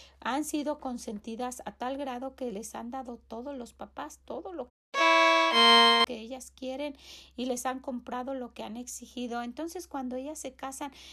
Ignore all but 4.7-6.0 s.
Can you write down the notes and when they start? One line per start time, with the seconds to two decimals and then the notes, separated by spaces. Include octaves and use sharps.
4.94 E4 C#5
5.53 A#3 C6